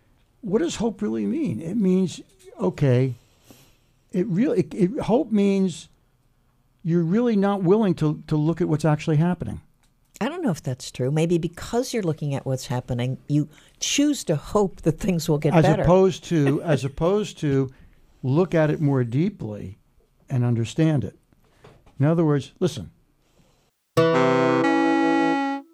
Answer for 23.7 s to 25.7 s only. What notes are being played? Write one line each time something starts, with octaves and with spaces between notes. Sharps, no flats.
E3
C3
C#4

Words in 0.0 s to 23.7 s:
what does hope really mean? It means okay. It really it, it, hope means you're really not willing to to look at what's actually happening. I don't know if that's true. Maybe because you're looking at what's happening, you choose to hope that things will get as better. opposed to as opposed to look at it more deeply and understand it. In other words, listen.